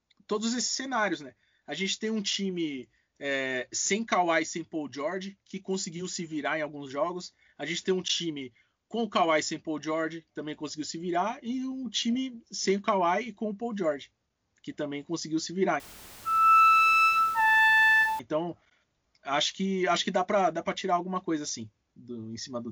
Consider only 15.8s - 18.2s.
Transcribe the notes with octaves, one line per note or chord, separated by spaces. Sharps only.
E6
A5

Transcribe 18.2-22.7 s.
Então, acho que acho que dá para dá tirar alguma coisa assim do, em cima do